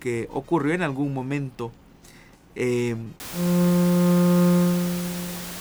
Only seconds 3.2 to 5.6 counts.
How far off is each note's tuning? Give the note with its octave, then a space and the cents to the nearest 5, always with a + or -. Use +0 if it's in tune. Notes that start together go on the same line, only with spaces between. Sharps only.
F3 +15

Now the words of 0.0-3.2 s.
que ocurrió en algún momento eh,